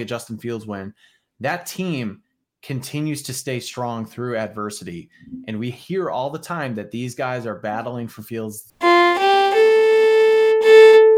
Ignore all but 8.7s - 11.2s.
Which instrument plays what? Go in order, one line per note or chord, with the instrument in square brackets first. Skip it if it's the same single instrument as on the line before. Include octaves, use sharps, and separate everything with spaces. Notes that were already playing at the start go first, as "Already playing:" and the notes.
[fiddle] F4
G4
A4
A4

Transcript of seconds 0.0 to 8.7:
a Justin Fields win. That team continues to stay strong through adversity. And we hear all the time that these guys are battling for Fields.